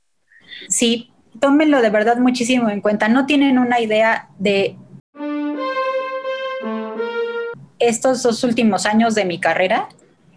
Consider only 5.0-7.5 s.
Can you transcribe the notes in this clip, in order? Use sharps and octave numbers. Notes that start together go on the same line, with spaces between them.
D4
C5
C5
A3
A#4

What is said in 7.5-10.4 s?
estos dos últimos años de mi carrera.